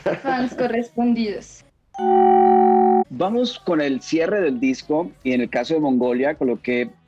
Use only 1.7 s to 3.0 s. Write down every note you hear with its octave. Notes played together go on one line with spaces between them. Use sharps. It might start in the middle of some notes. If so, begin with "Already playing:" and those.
G5
A3 F#4 F#5
A3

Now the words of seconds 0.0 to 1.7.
Fans correspondidos.